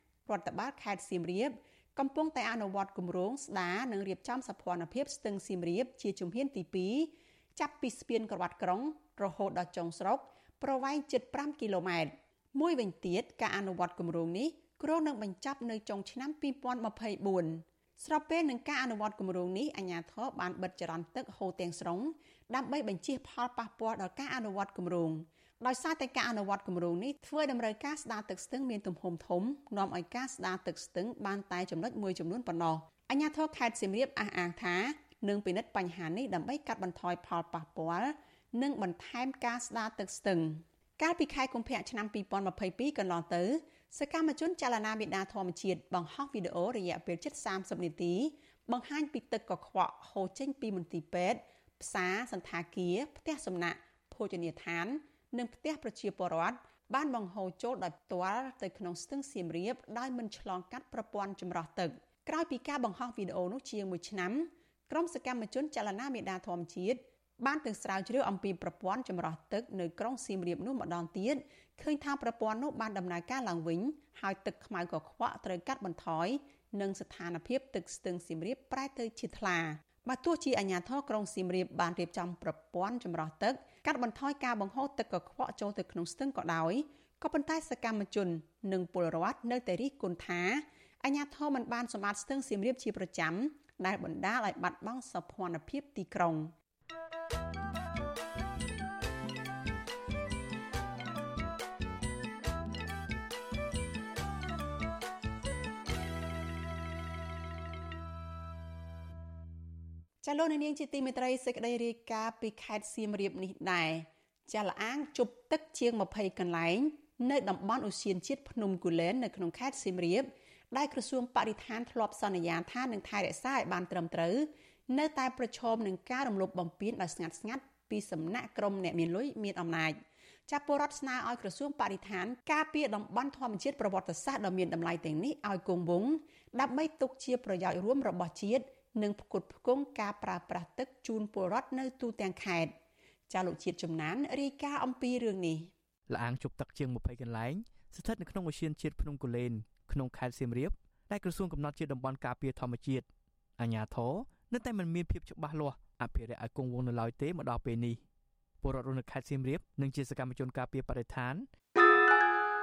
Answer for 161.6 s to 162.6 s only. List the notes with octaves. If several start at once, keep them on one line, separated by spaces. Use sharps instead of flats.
F4 G#4 F#5 D#6 E6 A6
G#5 F#6
G#6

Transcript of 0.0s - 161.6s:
ដ្ឋបាលខេត្តសៀមរាបកំពុងតែអនុវត្តគម្រោងស្ដារនិងរៀបចំសភនភាពស្ទឹងសៀមរាបជាជំហានទី 2ចាប់ពីស្ពានក្រវ៉ាត់ក្រុង រហូតដល់ចុងស្រុក ប្រវែងជិត5គីឡូម៉ែត្រ មួយវិញទៀតការអនុវត្តគម្រោងនេះ គ្រោងនឹងបញ្ចប់នៅចុងឆ្នាំ2024ស្របពេលនឹងការអនុវត្តគម្រោងនេះអាជ្ញាធរបានបិទចរន្តទឹកហូរទាំងស្រុង ដើម្បីបញ្ជៀសផលប៉ះពាល់ដល់ការអនុវត្តគម្រោងដោយសារតែការអនុវត្តគម្រោងនេះធ្វើតម្រូវការស្ដារទឹកស្ទឹងមានទំហំធំនាំឲ្យការស្ដារទឹកស្ទឹងបានតែចំណុចមួយចំនួនប៉ុណ្ណោះអាជ្ញាធរខេត្តសៀមរាបអះអាងថានឹងពិនិត្យបញ្ហានេះដើម្បីកាត់បន្ថយផលប៉ះពាល់និងបន្ថែមការស្ដារទឹកស្ទឹងកាលពីខែកុម្ភៈឆ្នាំ 2022កន្លងទៅ សកម្មជនចលនាមេដាធម្មជាតិបង្ហោះវីដេអូរយៈពេលជិត30នាទី បង្ហាញពីទឹកកខ្វក់ហូរចេញពីមន្ទីរពេទ្យផ្សារសន្តាគារផ្ទះសំណាក់ភោជនីយដ្ឋាននិងផ្ទះប្រជាពលរដ្ឋបានបង្ហូរចូលដោយផ្ទាល់ទៅក្នុងស្ទឹងសៀមរាបដោយមិនឆ្លងកាត់ប្រព័ន្ធចម្រោះទឹក ក្រោយពីការបង្ហោះវីដេអូនោះជាង1ឆ្នាំ ក្រុមសកម្មជនចលនាមេដាធម្មជាតិបានទៅស្រាវជ្រាវអំពីប្រព័ន្ធចម្រោះទឹកនៅក្រុងសៀមរាបនោះម្ដងទៀតឃើញថាប្រព័ន្ធនោះបានដំណើរការឡើងវិញហើយទឹកខ្មៅកខ្វក់ត្រូវកាត់បន្ថយនិងស្ថានភាពទឹកស្ទឹងសៀមរាបប្រែទៅជាថ្លាបើទោះជាអាជ្ញាធរក្រុងសៀមរាបបានរៀបចំប្រព័ន្ធចម្រោះទឹកកាត់បន្ថយការបង្ហូរទឹកកខ្វក់ចូលទៅក្នុងស្ទឹងក៏ដោយក៏ប៉ុន្តែសកម្មជននិងពលរដ្ឋនៅតែរិះគន់ថាអាជ្ញាធរមិនបានសម្អាតស្ទឹងសៀមរាបជាប្រចាំដែលបណ្ដាលឲ្យបាត់បង់សោភ័ណភាពទីក្រុងចាលោកនាងជាទីមេត្រីសេចក្តីរាយការណ៍ពីខេត្តសៀមរាបនេះដែរ ចាលអាងជប់ទឹកជាង20កន្លែង នៅតំបន់ឧស្សាហជាតិភ្នំគូលែននៅក្នុងខេត្តសៀមរាបដែលក្រសួងបរិស្ថានធ្លាប់សន្យាថានឹងថែរក្សាឲ្យបានត្រឹមត្រូវនៅតែប្រឈមនឹងការរំលោភបំពានដោយស្ងាត់ស្ងាត់ពីសំណាក់ក្រុមអ្នកមានលុយមានអំណាចចាប់ពលរដ្ឋស្នើឲ្យក្រសួងបរិស្ថានការពារតំបន់ធម្មជាតិប្រវត្តិសាស្ត្រដ៏មានតម្លៃទាំងនេះឲ្យគង់វង្សដើម្បីទុកជាប្រយោជន៍រួមរបស់ជាតិនិងផ្គត់ផ្គង់ការប្រើប្រាស់ទឹកជូនពលរដ្ឋនៅទូទាំងខេត្តចាលោកជាតិចំណានរាយការណ៍អំពីរឿងនេះ លាងជប់ទឹកជាង20កន្លែង ស្ថិតនៅក្នុងឧទ្យានជាតិភ្នំកូលែនក្នុងខេត្តសៀមរាបដែលក្រសួងកំណត់ជាតំបន់ការពារធម្មជាតិអាជ្ញាធរនៅតែមិនមានភាពច្បាស់លាស់អភិរក្សឲ្យគង់វង្សនៅឡើយទេមកដល់ពេលនេះពលរដ្ឋនៅខេត្តសៀមរាបនិងជាសកម្មជនការពារបរិស្ថាន